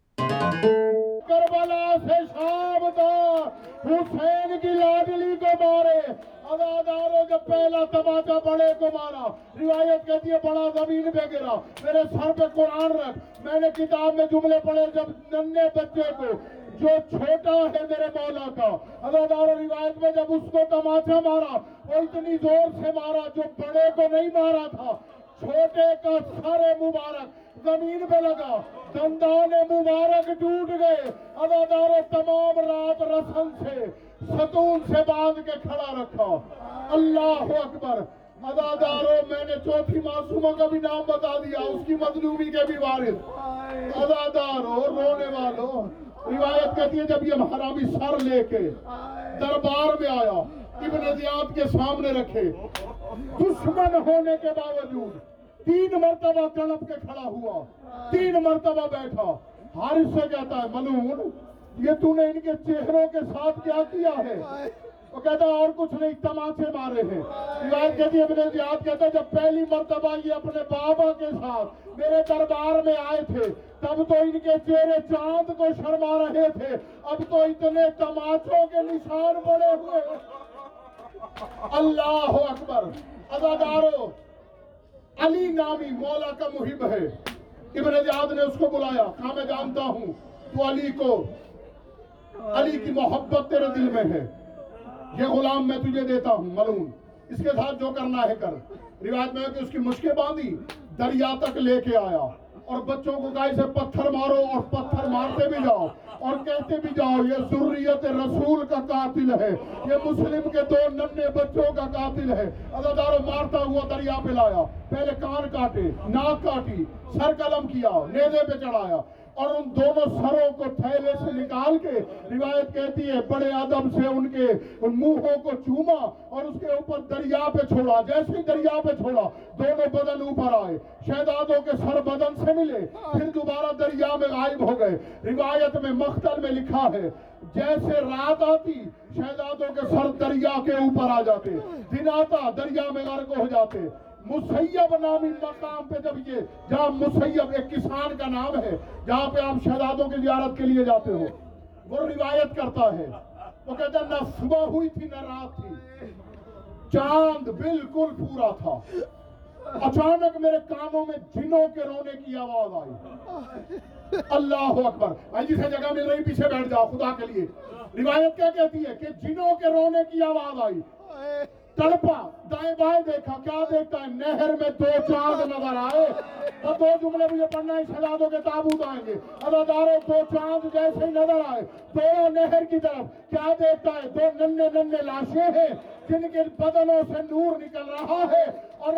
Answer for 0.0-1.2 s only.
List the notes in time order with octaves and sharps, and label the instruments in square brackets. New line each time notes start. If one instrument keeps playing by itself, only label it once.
[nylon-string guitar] C3
C#3
F2
E3
A3